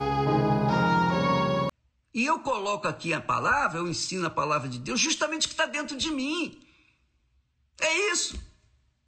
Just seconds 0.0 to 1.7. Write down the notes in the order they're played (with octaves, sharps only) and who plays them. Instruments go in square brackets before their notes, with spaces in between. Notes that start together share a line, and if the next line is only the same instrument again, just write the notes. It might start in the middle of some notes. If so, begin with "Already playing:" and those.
Already playing: [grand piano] C#2 [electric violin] G#4
[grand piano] C3 D#3 G#3 D#4
[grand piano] F2 [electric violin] A#4
[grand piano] C#3 G3 A#3 [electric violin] C#5